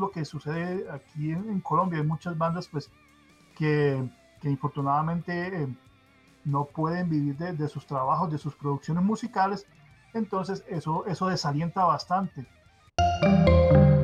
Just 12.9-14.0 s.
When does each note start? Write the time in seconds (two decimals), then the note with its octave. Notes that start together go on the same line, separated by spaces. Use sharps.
12.98 F2 F5
13.22 E3 D5
13.26 G3
13.47 E2 C5
13.71 D3 G3